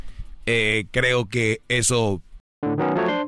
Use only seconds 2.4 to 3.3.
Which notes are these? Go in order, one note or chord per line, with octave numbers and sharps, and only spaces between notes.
A2 D3
D#3 F#3 B3 C#4
F3 F#3 A3 C#5
D4 C5 C6